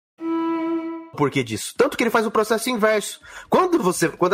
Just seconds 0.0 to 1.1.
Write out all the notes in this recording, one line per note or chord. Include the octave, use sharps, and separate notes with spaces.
E4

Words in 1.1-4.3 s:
porquê disso. Tanto que ele faz o processo inverso. Quando você, quando